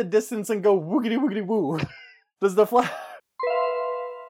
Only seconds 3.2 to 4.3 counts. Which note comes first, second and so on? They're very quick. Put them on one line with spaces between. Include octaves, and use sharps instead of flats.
C6 B4 E5 F5